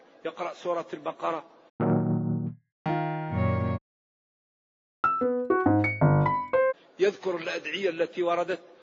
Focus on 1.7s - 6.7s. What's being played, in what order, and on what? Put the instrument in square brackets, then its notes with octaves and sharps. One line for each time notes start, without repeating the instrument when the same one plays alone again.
[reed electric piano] A#2 D#3 F#3 A#3
[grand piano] D#3 F4
[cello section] F#2 A#2 C#5
[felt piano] E6
B3
F#4
G#2
C#7
G1
B5
C5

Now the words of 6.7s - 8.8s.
يذكر الأدعية التي وردت